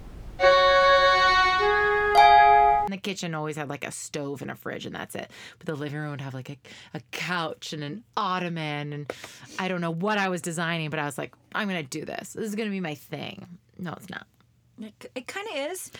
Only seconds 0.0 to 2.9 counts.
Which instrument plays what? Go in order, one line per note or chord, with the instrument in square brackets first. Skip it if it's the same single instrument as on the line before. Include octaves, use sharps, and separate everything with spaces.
[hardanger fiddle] F#4 [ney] C#5
[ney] G#4
[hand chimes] F5 G#5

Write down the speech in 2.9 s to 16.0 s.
The kitchen always had like a stove and a fridge and that's it. But the living room would have like a, a couch and an ottoman and I don't know what I was designing, but I was like, I'm going to do this. This is going to be my thing. No, it's not. It, it kind of is.